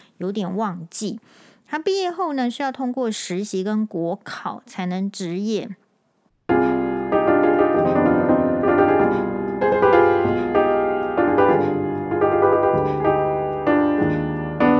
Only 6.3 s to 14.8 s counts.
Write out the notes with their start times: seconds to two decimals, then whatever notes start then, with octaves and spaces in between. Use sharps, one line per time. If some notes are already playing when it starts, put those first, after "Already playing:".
6.49 C2 C3 G3 F4 G#4
7.12 D#4 G4
7.27 D4 F4
7.43 F4 G#4
7.53 G#4
7.59 D#4 G4
7.74 F1 F2 D#3 G#3 D#4 G4
7.85 C4 D#4
7.95 B3 D4
8.06 F4
8.14 D#4
8.21 D4
8.29 C4 D#4
8.63 G4
8.68 D4 F4
8.78 D#4 G4
8.88 F4 G#4
8.99 C2 B2 G3 F4 G#4
9.61 G#4 C5
9.72 G#4 C5
9.82 G4 B4
9.93 F4 G#4
10.24 B1 B2 G#3
10.55 D#4 G4
11.17 D4 F4
11.28 F4 G#4
11.38 G4 B4
11.48 G#1 G2 D3 F4 G#4
12.11 F4 G#4
12.21 D#4 G4
12.32 F4 G#4
12.42 G4 B4
12.52 D#4 G4
12.63 G4 B4
12.73 D2 D3 G#3
13.00 G#4
13.04 D#4 G4
13.67 D4 F4
13.98 D#2 D#3 G#3
14.60 B3 D4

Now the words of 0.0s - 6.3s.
有点忘记。他毕业后呢，需要通过实习跟国考才能执业，